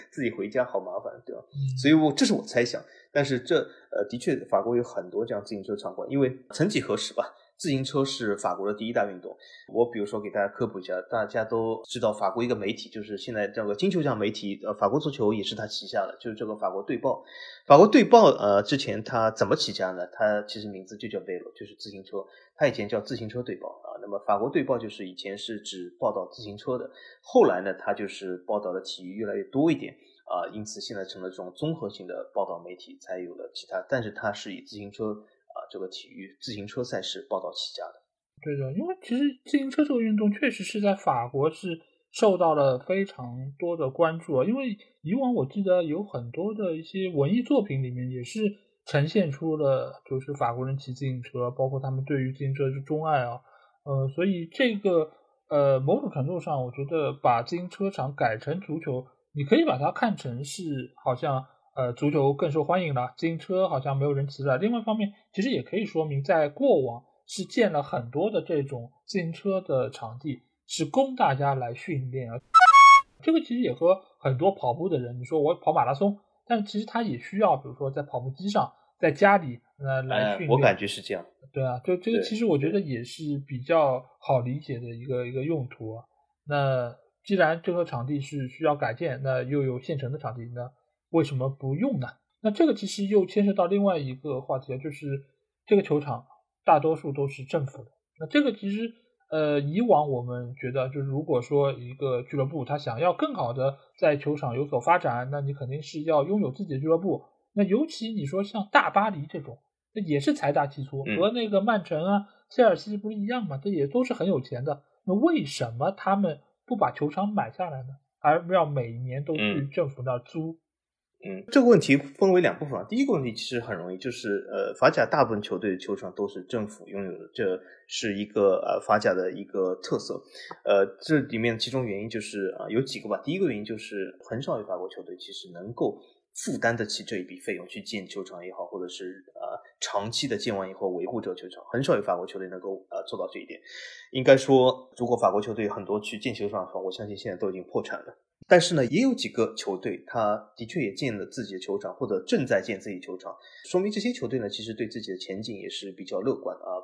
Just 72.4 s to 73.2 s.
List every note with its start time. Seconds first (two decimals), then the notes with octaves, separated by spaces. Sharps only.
72.55 E6
72.61 F#5
72.67 E6
72.73 C#6